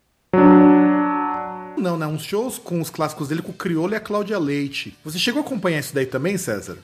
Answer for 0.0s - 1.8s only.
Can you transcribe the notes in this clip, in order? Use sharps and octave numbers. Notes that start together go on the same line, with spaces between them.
F#3 D4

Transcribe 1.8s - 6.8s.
não, né? Uns shows com os clássicos dele com o Criolo e a Cláudia Leite. Você chegou a acompanhar isso daí também, César?